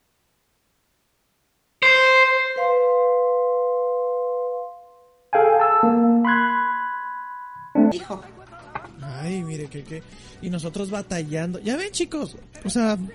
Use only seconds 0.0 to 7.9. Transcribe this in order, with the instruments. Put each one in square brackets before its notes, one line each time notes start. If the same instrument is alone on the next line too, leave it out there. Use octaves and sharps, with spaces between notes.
[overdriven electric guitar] C5
[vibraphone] B4 F5 C6
[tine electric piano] G#4 A4 F5 G5 G#5
A5 E6
A#3
B5 C6 F#6 G#6
A3 C4 D4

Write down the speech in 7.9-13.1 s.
hijo. Ay, mire que que y nosotros batallando. Ya ven, chicos, o sea,